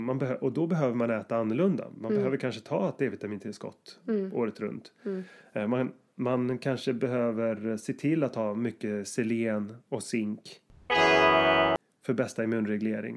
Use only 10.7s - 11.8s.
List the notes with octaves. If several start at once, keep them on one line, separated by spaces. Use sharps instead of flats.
F#2 E3 B3 G#4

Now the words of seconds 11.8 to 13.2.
för bästa immunreglering.